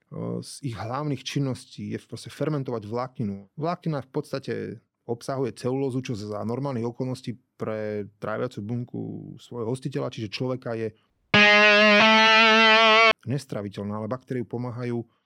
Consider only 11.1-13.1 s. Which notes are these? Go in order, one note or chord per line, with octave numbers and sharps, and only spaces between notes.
G#3
A3